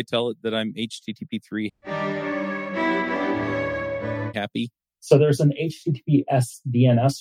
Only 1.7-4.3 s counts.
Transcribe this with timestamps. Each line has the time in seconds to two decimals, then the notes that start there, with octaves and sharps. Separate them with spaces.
1.86 D#3 G3 D4 D#4 G4
2.21 G3 C#5
2.72 F#3 B3 E4 G4
3.07 G3 B3 C#4 D4 E4 G4
3.37 D#2 A2 C#5
3.99 A2 D4 B4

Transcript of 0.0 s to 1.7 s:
tell it that I'm HTTP3